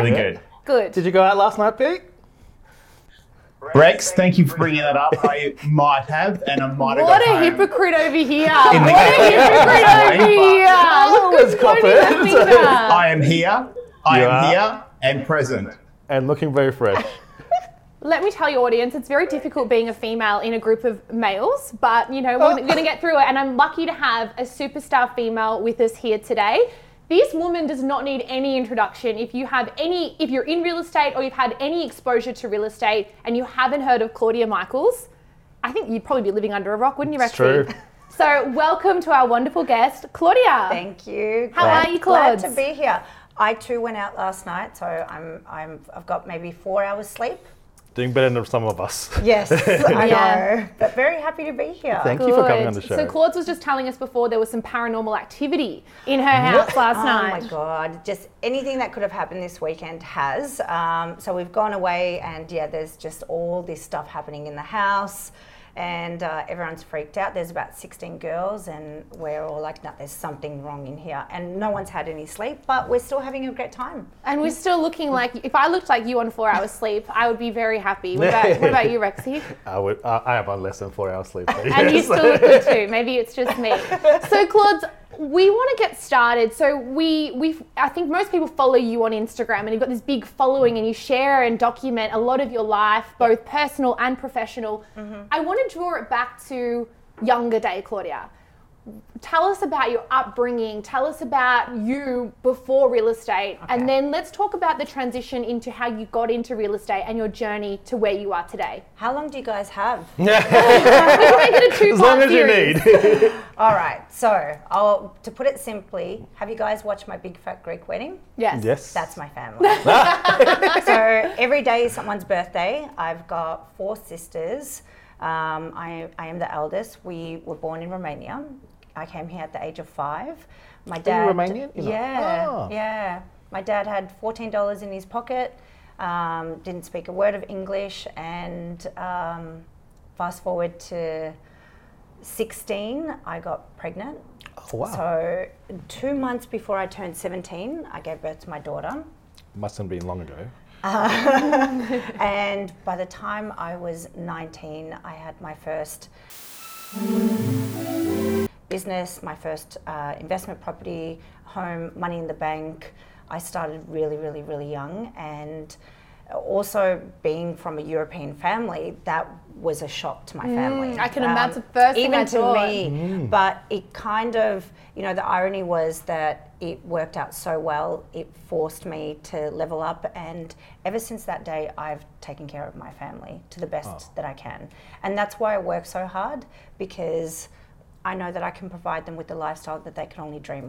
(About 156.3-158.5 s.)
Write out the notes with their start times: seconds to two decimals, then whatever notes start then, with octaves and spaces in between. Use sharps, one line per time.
156.52 E6
156.91 G3 A3 A#3 A4 A5
157.35 A2 C3
157.70 C#4 E4 E5 F#5
158.00 F#2 A3 G4 C5 B5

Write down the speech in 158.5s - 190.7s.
business, my first uh, investment property, home, money in the bank. I started really, really, really young. And also being from a European family, that was a shock to my family. Mm, I can imagine. The first thing even I to thought. me. But it kind of, you know, the irony was that it worked out so well. It forced me to level up, and ever since that day, I've taken care of my family to the best that I can, and that's why I work so hard because. I know that I can provide them with the lifestyle that they can only dream